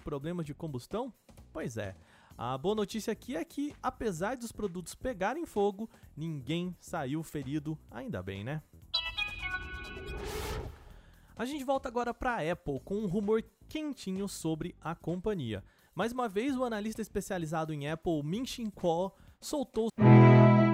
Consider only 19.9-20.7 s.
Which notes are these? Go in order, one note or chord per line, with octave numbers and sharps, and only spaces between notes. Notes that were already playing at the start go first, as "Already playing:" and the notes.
B2 G#3 E4